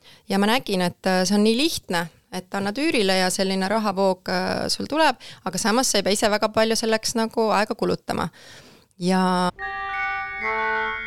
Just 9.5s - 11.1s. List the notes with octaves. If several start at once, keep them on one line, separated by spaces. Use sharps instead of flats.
G4 G#6 A#6
F#6 C#7
A3 F#6 B6 C7
F#6
F6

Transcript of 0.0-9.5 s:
ja ma nägin, et see on nii lihtne, et annad üürile ja selline rahavoog sul tuleb, aga samas sa ei pea ise väga palju selleks nagu aega kulutama. ja,